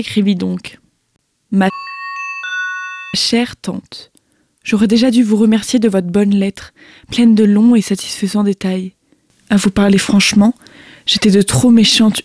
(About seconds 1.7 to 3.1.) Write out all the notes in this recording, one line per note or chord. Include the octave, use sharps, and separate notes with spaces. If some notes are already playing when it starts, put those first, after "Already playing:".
Already playing: C#6
A#6
E7
F#6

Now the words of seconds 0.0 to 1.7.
écrivit donc Ma